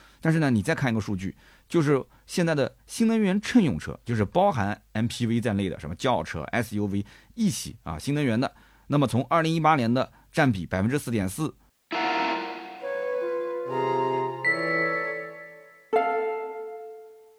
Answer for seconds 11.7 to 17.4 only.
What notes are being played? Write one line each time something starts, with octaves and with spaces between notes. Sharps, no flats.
E4 F4 A#4 B4 F#5
B4 C#5
F4
C3 G#4 A#5
E3 A4 C#5 D5 B6
A4 F5